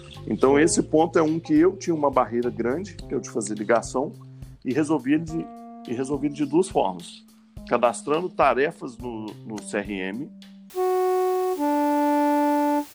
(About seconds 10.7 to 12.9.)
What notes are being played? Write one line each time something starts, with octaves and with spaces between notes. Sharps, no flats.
F#4
D4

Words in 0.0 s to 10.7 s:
Então esse ponto é um que eu tinha uma barreira grande, que o de fazer ligação, e resolvi de, e resolvi de duas formas. Cadastrando tarefas no, no CRM,